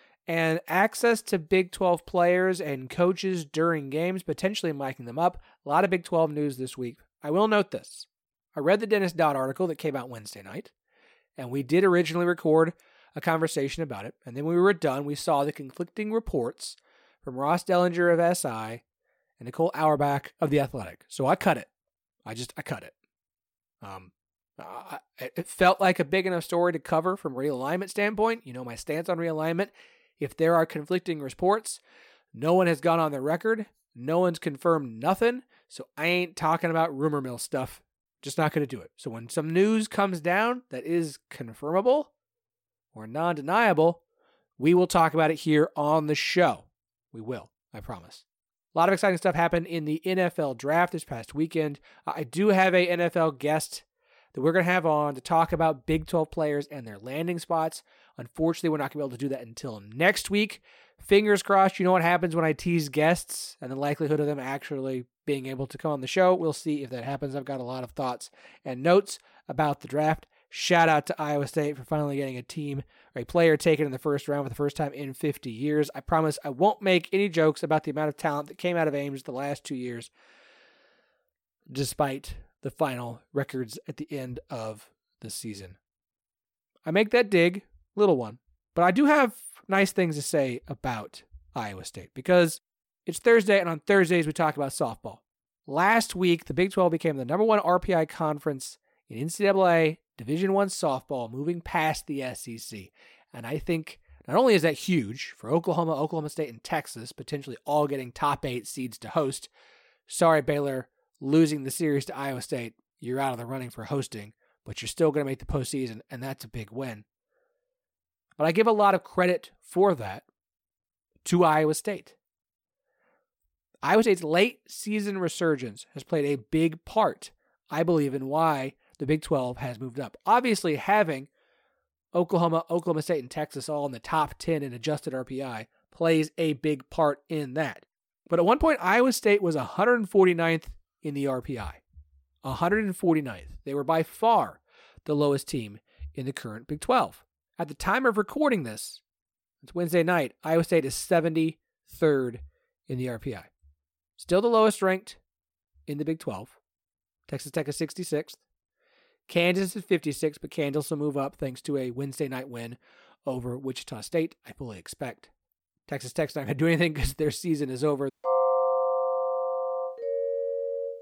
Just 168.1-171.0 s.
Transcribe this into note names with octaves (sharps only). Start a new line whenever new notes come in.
C5 F5 F#5 A#5 C6 D6
A#4 C#5